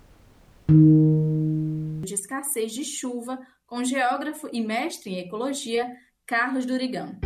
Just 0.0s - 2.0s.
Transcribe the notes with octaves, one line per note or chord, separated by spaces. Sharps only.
D#3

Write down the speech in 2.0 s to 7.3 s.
de escassez de chuva com geógrafo e mestre em ecologia Carlos Durigão.